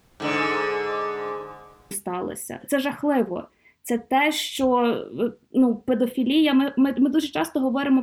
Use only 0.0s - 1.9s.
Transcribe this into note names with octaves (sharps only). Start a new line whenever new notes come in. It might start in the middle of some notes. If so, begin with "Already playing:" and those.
G#2 D3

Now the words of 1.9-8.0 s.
сталося. Це жахливо це те, що ну, педофілія. Ми, ми ми, дуже часто говоримо